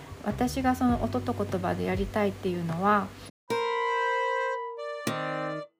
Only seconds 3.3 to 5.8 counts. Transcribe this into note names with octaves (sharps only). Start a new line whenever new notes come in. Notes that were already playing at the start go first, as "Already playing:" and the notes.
A#4 C5 B5
D5
D#3 C4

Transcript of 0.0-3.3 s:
私がその音と言葉でやりたいっていうのは